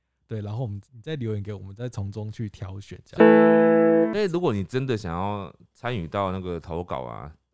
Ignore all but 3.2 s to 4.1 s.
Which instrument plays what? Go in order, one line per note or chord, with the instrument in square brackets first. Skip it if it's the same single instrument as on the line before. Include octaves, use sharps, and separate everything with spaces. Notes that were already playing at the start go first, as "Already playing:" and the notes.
Already playing: [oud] E3 [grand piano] A3 E4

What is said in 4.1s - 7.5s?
所以如果你真的想要参与到那个投稿啊，